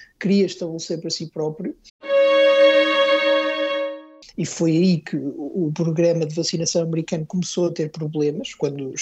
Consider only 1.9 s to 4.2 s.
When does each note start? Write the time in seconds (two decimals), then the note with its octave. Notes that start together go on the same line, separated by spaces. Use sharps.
2.04 D#4 C#5